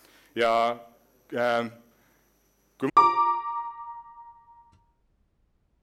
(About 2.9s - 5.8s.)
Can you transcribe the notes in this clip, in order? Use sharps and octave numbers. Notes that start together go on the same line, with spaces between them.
A#5 D6